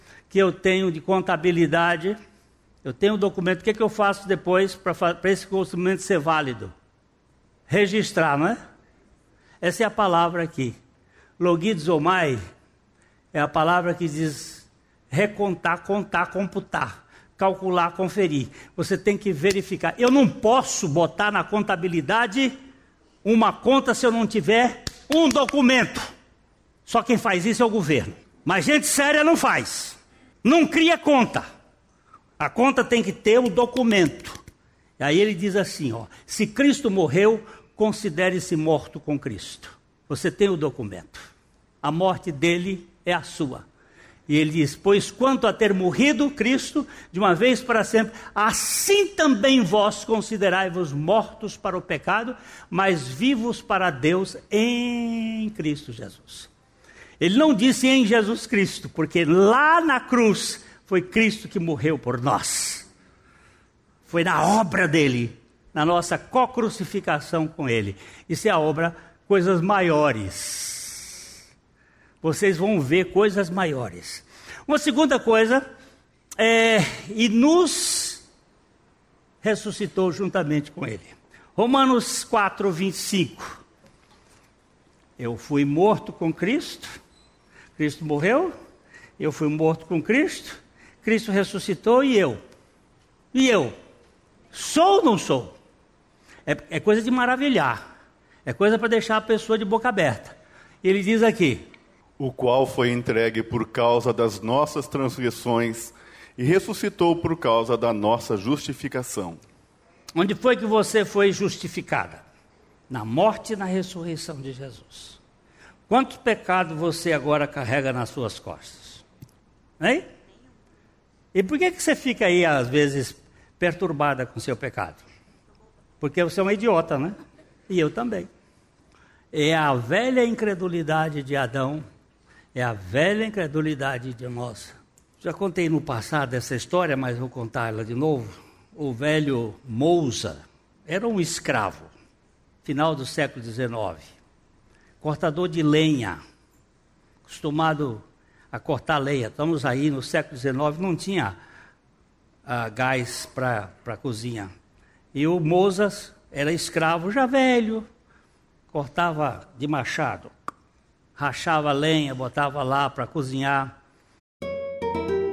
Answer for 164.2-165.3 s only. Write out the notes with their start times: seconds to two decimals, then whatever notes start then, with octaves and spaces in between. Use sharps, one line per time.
164.42 C#5
164.82 A#4
164.94 E4
165.08 G4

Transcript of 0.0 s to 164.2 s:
que eu tenho de contabilidade, eu tenho o um documento, o que, é que eu faço depois para esse documento ser válido? Registrar, não é? Essa é a palavra aqui. Logizomai é a palavra que diz recontar, contar, computar, calcular, conferir. Você tem que verificar. Eu não posso botar na contabilidade uma conta se eu não tiver um documento. Só quem faz isso é o governo. Mas gente séria não faz. Não cria conta. A conta tem que ter um documento. E aí ele diz assim: ó, se Cristo morreu, considere-se morto com Cristo. Você tem o documento. A morte dele é a sua. E ele diz: Pois quanto a ter morrido Cristo de uma vez para sempre, assim também vós considerai-vos mortos para o pecado, mas vivos para Deus em Cristo Jesus. Ele não disse em Jesus Cristo, porque lá na cruz foi Cristo que morreu por nós. Foi na obra dele, na nossa co-crucificação com ele. Isso é a obra, coisas maiores vocês vão ver coisas maiores. Uma segunda coisa é, e nos ressuscitou juntamente com ele. Romanos 4, 25. Eu fui morto com Cristo, Cristo morreu, eu fui morto com Cristo, Cristo ressuscitou e eu. E eu? Sou ou não sou? É, é coisa de maravilhar, é coisa para deixar a pessoa de boca aberta. Ele diz aqui: o qual foi entregue por causa das nossas transgressões e ressuscitou por causa da nossa justificação. Onde foi que você foi justificada? Na morte e na ressurreição de Jesus. Quantos pecados você agora carrega nas suas costas? Hein? E por que, que você fica aí, às vezes, perturbada com seu pecado? Porque você é um idiota, né? E eu também. É a velha incredulidade de Adão é a velha incredulidade de nós. Já contei no passado essa história, mas vou contar ela de novo. O velho Mousa era um escravo, final do século XIX, cortador de lenha, acostumado a cortar lenha. Estamos aí no século XIX, não tinha ah, gás para a cozinha. E o Mozas era escravo já velho, cortava de machado rachava lenha, botava lá para cozinhar.